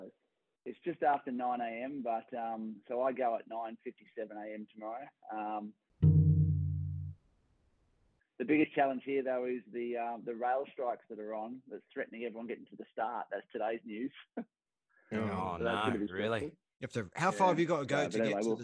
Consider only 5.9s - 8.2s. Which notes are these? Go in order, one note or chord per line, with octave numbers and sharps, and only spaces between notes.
F#2 D3 D#3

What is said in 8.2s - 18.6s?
the biggest challenge here, though, is the um, the rail strikes that are on that's threatening everyone getting to the start. That's today's news. Oh, so no, really? You have to, how far have you got to go yeah, to get anyway, to the